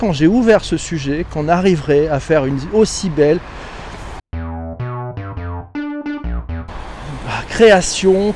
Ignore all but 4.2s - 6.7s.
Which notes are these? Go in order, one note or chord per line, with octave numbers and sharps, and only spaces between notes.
E2
B2
G2
F2
D4
D4
A#1
E2